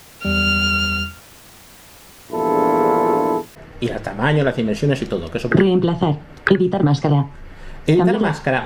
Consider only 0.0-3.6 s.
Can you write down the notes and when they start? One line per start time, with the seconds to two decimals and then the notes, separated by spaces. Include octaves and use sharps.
0.25 E2 G3 F6
2.32 A#1 E2 G2 E4 F4 A4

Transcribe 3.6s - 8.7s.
Y el tamaño, las dimensiones y todo. Que eso... Reemplazar. Editar máscara. La- máscara.